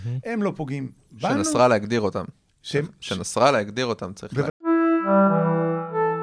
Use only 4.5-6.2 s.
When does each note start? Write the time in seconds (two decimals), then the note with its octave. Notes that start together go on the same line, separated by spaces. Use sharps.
4.63 E4
5.02 G3
5.29 E3
5.92 A4